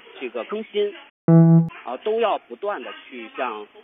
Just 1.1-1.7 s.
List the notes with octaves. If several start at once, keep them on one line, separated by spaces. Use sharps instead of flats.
E3